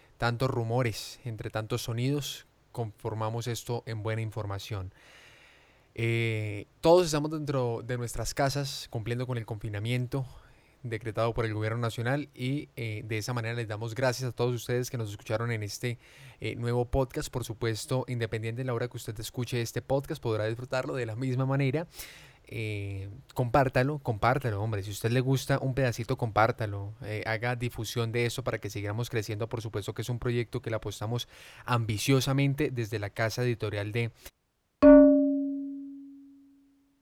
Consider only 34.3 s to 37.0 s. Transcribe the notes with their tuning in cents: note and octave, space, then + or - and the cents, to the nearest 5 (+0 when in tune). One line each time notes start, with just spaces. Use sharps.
C#4 +0 D5 +25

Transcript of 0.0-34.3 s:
tantos rumores, entre tantos sonidos, conformamos esto en buena información. Eh, todos estamos dentro de nuestras casas cumpliendo con el confinamiento, decretado por el gobierno nacional y eh, de esa manera les damos gracias a todos ustedes que nos escucharon en este eh, nuevo podcast. Por supuesto, independiente de la hora que usted escuche este podcast, podrá disfrutarlo de la misma manera. Eh, compártalo, compártalo, hombre. Si a usted le gusta un pedacito, compártalo. haga difusión de eso para que sigamos creciendo. Por supuesto que es un proyecto que le apostamos ambiciosamente desde la casa editorial de,